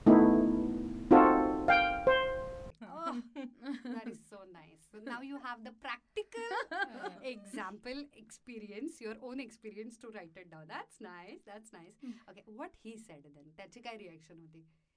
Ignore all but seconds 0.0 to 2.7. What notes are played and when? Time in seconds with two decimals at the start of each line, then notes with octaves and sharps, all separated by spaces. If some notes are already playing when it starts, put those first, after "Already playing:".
0.07 A3 B3 D#4 E4
1.11 C4 D#4 F4 F#4 A4
1.68 F5 G5
2.07 C5